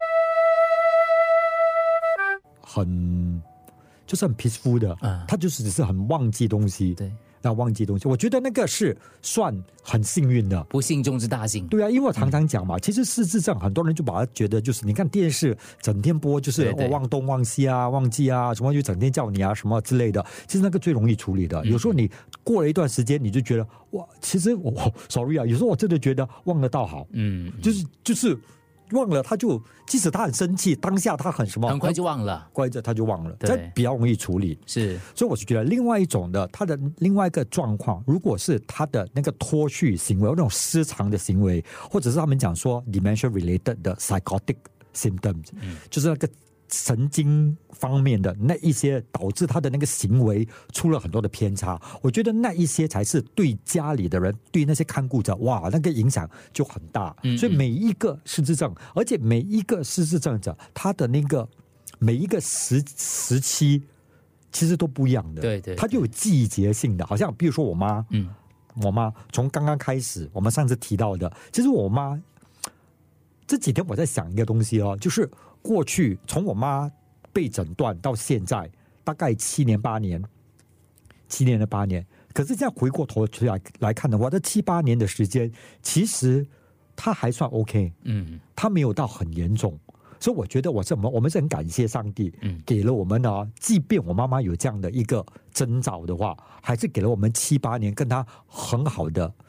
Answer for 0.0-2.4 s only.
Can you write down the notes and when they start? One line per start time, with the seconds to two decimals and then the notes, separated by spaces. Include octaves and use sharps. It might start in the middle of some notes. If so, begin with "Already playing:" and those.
Already playing: E5
2.01 E5
2.17 G4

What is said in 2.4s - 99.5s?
很 就是很 peaceful 的，啊他就是只是很忘记东西，对，那忘记东西，我觉得那个是算很幸运的。不幸中之大幸。对啊，因为我常常讲嘛，其实失智症很多人就把它觉得就是，你看电视整天播就是对对。哦忘东忘西啊、忘记啊，什么就整天叫你啊什么之类的，其实那个最容易处理嗯。的。有时候你过了一段时间，你就觉得哇，其实我 sorry 啊，有时候我真的觉得忘了倒好，嗯，就是就是 忘了，他就即使他很生气，当下他很什么，很快就忘了。乖着他就忘了，这比较容易处理。是，所以我就觉得另外一种的，他的另外一个状况，如果是他的那个脱序行为，那种失常的行为，或者是他们讲说 dementia related 的 psychotic symptoms，、就是那个神经方面的那一些导致他的那个行为出了很多的偏差，我觉得那一些才是对家里的人，对那些看顾者，哇，那个影响就很大。所以每一个失智症，而且每一个失智症者，他的那个每一个时时期。其实都不一样的，对对他就有季节性的，好像比如说我妈，嗯，我妈从刚刚开始，我们上次提到的，其实我妈这几天我在想一个东西哦，就是过去从我妈被诊断到现在，大概七年八年，七年的八年，可是这样回过头去来来看的话，这七八年的时间，其实 她还算 OK，嗯，他没有到很严重，所以我觉得我是我们我们是很感谢上帝，嗯。给了我们呢，即便我妈妈有这样的一个征兆的话，还是给了我们七八年跟她很好的。